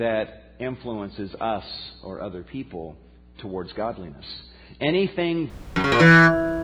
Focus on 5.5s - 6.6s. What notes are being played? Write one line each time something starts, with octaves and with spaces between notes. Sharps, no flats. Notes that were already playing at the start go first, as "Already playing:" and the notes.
F#2
C#3
A#2
E3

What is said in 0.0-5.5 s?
that influences us or other people towards godliness. Anything